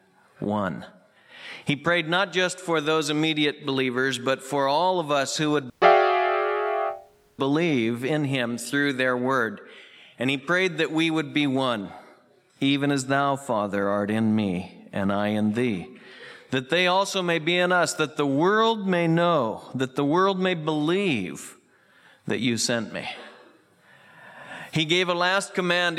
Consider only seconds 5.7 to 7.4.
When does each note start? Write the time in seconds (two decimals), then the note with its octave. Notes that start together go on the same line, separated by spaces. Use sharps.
5.82 F#4 G#4 D5 E5 F5 G5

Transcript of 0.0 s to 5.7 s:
one. He prayed not just for those immediate believers, but for all of us who would